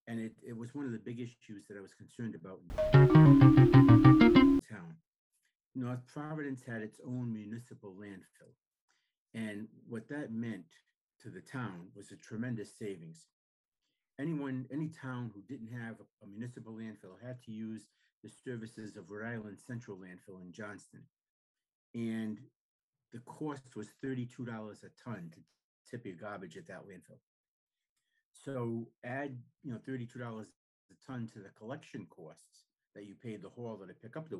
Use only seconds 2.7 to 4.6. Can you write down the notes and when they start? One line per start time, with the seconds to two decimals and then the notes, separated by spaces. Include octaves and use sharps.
2.78 D#5
2.94 C#3 F#4
3.10 D#3 D#4
3.25 C#3 C#4
3.41 C3 D#4
3.57 C3 F4
3.73 C3 C#4
3.89 A#2 D#4
4.05 C3 D#4
4.21 A#3 F4
4.36 C4 C#4